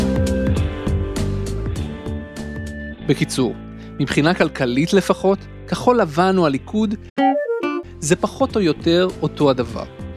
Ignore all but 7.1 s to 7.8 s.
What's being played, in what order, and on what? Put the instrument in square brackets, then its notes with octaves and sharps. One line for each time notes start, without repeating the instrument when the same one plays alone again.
[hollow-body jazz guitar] C#4 [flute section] G5
[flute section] D5
A#4
[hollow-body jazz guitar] D4 [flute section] F4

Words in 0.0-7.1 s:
בקיצור, מבחינה כלכלית לפחות, כחול לבן או הליכוד